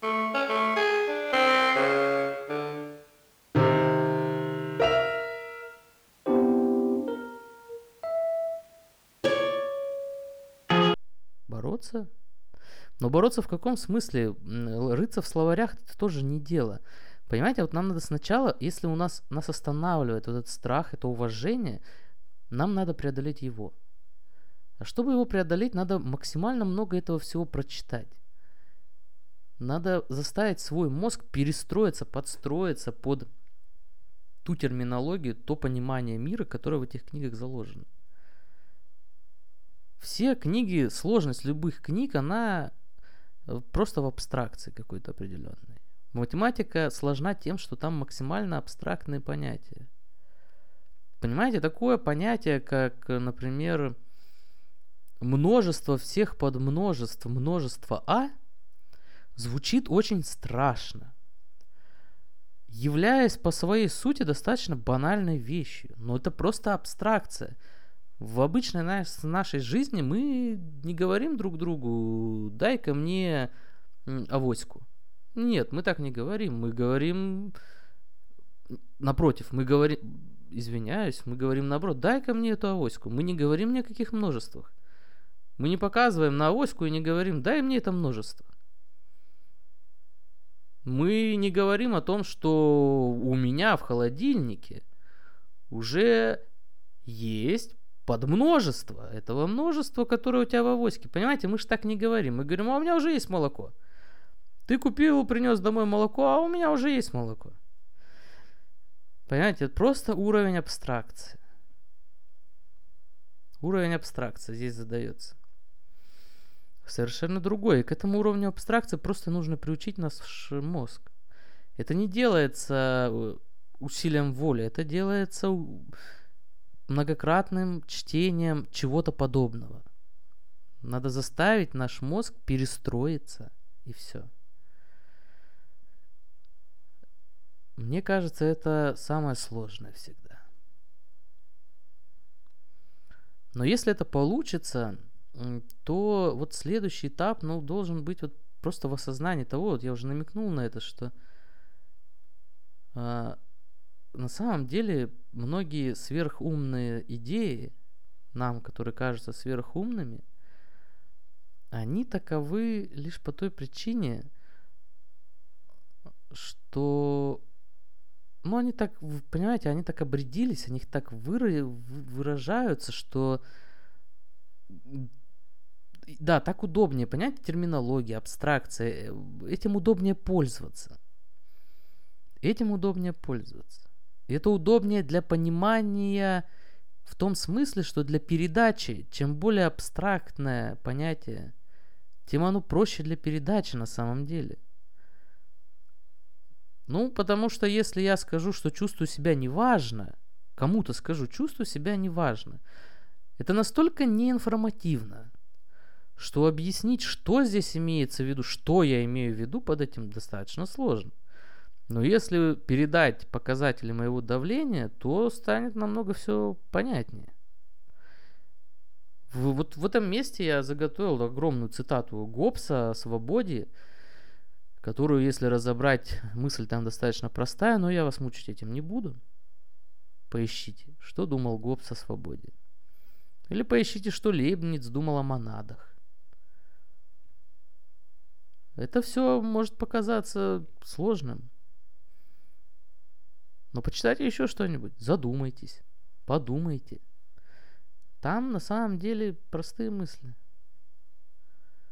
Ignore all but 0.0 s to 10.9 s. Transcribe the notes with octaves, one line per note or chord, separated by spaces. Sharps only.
A3
C#4
A3
G#4
D4
C4
C#3
D3
C3 D#3
A#4 E5 F7
B3 C4 D4 E4 G4 C5
A#4
E5
C#5 D5
F3 G#4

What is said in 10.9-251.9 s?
бороться. Но бороться в каком смысле? Рыться в словарях это тоже не дело. Понимаете, вот нам надо сначала, если у нас нас останавливает вот этот страх, это уважение, нам надо преодолеть его. А чтобы его преодолеть, надо максимально много этого всего прочитать. Надо заставить свой мозг перестроиться, подстроиться под ту терминологию, то понимание мира, которое в этих книгах заложено. Все книги, сложность любых книг, она э, просто в абстракции какой-то определенной. Математика сложна тем, что там максимально абстрактные понятия. Понимаете, такое понятие, как, например, множество всех подмножеств множества А, звучит очень страшно, являясь по своей сути достаточно банальной вещью. Но это просто абстракция. В обычной нашей жизни мы не говорим друг другу, дай-ка мне авоську. Нет, мы так не говорим. Мы говорим, напротив, мы говорим, извиняюсь, мы говорим наоборот, дай-ка мне эту авоську. Мы не говорим ни о каких множествах. Мы не показываем на авоську и не говорим, дай мне это множество. Мы не говорим о том, что у меня в холодильнике уже есть подмножество этого множества, которое у тебя в авоське. Понимаете, мы же так не говорим. Мы говорим, а у меня уже есть молоко. Ты купил, принес домой молоко, а у меня уже есть молоко. Понимаете, это просто уровень абстракции. Уровень абстракции здесь задается совершенно другой. И к этому уровню абстракции просто нужно приучить наш мозг. Это не делается э, усилием воли, это делается многократным чтением чего-то подобного. Надо заставить наш мозг перестроиться, и все. Мне кажется, это самое сложное всегда. Но если это получится, то вот следующий этап, ну, должен быть вот просто в осознании того, вот я уже намекнул на это, что э, на самом деле многие сверхумные идеи, нам, которые кажутся сверхумными, они таковы лишь по той причине, что ну, они так, понимаете, они так обрядились, они так выражаются, что да, так удобнее понять терминологию, абстракция. Этим удобнее пользоваться. Этим удобнее пользоваться. И это удобнее для понимания в том смысле, что для передачи, чем более абстрактное понятие, тем оно проще для передачи на самом деле. Ну, потому что если я скажу, что чувствую себя неважно, кому-то скажу, чувствую себя неважно, это настолько неинформативно, что объяснить, что здесь имеется в виду, что я имею в виду под этим, достаточно сложно. Но если передать показатели моего давления, то станет намного все понятнее. В, вот в этом месте я заготовил огромную цитату Гоббса о свободе, которую, если разобрать, мысль там достаточно простая, но я вас мучить этим не буду. Поищите, что думал Гоббс о свободе. Или поищите, что Лейбниц думал о монадах. Это все может показаться сложным. Но почитайте еще что-нибудь, задумайтесь, подумайте. Там на самом деле простые мысли.